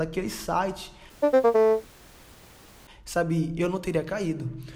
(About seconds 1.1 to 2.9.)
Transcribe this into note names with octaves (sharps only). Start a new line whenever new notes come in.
D4
C4
A#3
A3